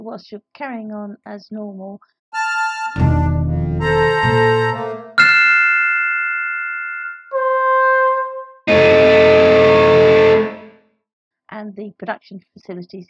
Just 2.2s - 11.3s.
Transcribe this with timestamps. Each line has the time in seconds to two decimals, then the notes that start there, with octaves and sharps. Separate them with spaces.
2.34 A5 F6
2.96 E1 D#3 D4
3.43 F2
3.80 A4 C5 A#5
4.23 A#2
4.72 A3 A#3
5.18 F6 F#6 A6 C7 E7
7.34 C5
8.68 A3 D#4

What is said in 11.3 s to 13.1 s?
and the production facilities